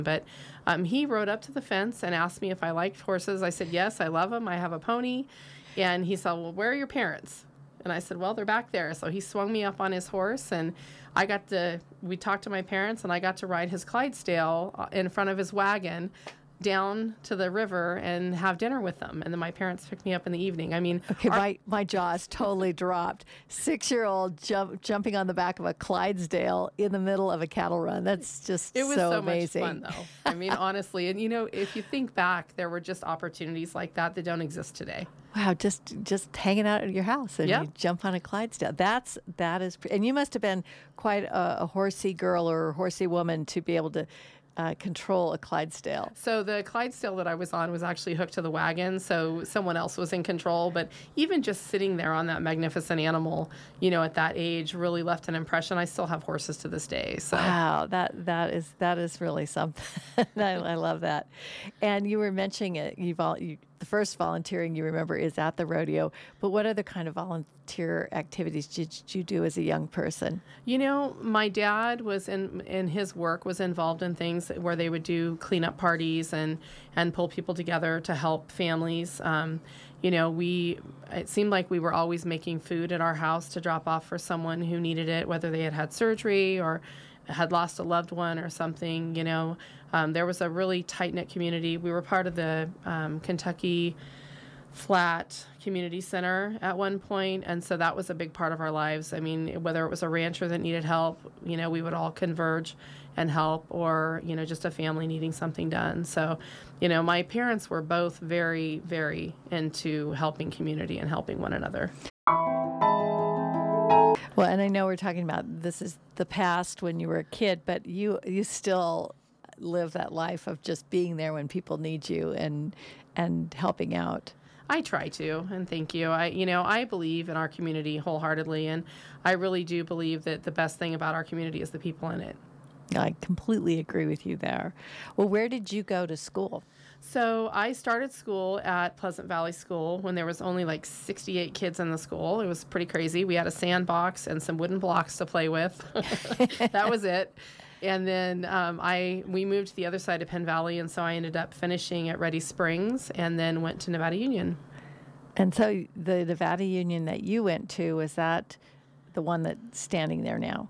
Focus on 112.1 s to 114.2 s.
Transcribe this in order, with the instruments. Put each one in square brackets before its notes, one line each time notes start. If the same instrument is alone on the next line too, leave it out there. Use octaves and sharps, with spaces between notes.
[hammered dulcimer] E3 [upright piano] B5 C#6
[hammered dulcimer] C4
E3
[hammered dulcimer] G#3 [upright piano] A5 B5
[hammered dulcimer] G#3
G#3
C4
E4
A4
[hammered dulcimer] C4 [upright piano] G#5 A#5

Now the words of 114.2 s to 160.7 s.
Well, and I know we're talking about this is the past when you were a kid, but you you still live that life of just being there when people need you and and helping out. I try to, and thank you. I, you know, I believe in our community wholeheartedly, and I really do believe that the best thing about our community is the people in it. I completely agree with you there. Well, where did you go to school? So I started school at Pleasant Valley School when there was only like 68 kids in the school. It was pretty crazy. We had a sandbox and some wooden blocks to play with. that was it. And then um, I we moved to the other side of Penn Valley, and so I ended up finishing at Ready Springs, and then went to Nevada Union. And so the Nevada Union that you went to was that the one that's standing there now?